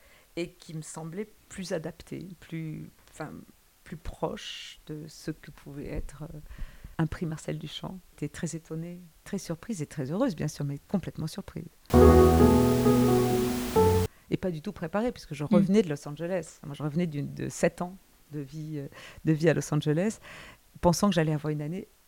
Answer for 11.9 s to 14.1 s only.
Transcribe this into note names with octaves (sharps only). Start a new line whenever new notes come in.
E2 F#4
G#4
F#4
B2 A3 G#4
B2 G#4
F#4
A3 F#4
F#2 A4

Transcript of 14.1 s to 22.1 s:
Et pas du tout préparée, puisque je revenais de Los Angeles. Moi, je revenais de 7 ans de vie, euh, de vie à Los Angeles, pensant que j'allais avoir une année